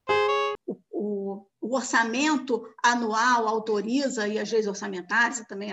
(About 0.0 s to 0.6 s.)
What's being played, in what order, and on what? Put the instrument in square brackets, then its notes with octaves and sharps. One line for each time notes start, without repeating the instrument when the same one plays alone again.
[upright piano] G#4 [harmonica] C5
[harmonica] C#5